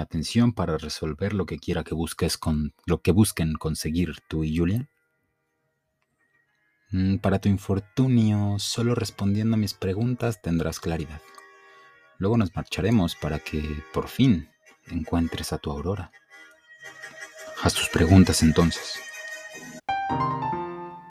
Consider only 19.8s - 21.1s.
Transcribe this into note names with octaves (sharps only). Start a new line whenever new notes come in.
G5
C2 C3 D#3 A#5
C6
A#5
A5
F3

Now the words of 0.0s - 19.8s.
atención para resolver lo que quiera que busques con lo que busquen conseguir tú y Julian? Mm, para tu infortunio, solo respondiendo a mis preguntas tendrás claridad. Luego nos marcharemos para que, por fin, encuentres a tu aurora. Haz tus preguntas entonces.